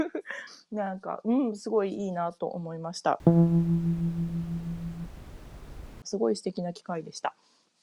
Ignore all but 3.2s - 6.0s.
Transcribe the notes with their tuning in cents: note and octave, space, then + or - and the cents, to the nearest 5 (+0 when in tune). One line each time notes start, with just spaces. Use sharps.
E3 +35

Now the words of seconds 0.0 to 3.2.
なんか、うん、すごいいいなと思いました。